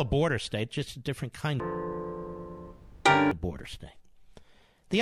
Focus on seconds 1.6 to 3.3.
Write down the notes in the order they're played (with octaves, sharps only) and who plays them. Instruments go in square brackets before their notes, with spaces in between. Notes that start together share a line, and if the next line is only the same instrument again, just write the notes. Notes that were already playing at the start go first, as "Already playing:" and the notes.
Already playing: [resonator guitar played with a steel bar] E2 D3 F3
[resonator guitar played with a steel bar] G2 D3 A3 C#4 [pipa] G4 A#4